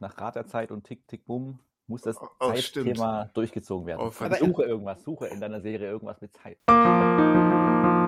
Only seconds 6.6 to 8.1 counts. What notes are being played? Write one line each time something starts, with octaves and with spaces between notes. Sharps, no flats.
A#3 D6
F3
A#3
D#4
F3
F3
A#3
F3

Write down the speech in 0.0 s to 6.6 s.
Nach Rat der Zeit und Tick Tick Boom muss das Oh, Zeitthema durchgezogen werden. Oh, Aber- suche irgendwas, suche in deiner Serie irgendwas mit Zeit.